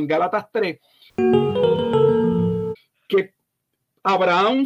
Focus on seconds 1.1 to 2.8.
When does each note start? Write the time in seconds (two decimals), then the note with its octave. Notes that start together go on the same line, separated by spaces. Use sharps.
1.18 A#3 F#4
1.33 C#3 G#4
1.49 G3
1.55 B4
1.63 E3 A#4
1.79 A#3 A#4
1.93 C#3 A4
2.09 A#3
2.24 F3
2.38 A2
2.53 A2